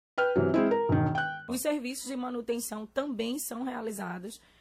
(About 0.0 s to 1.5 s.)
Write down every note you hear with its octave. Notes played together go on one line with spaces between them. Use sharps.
B4 G5 F6
C3 E3 F#3
G#3 C4 E4
A#4
E1 D#3
G5 F#6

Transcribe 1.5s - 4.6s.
os serviços de manutenção também são realizados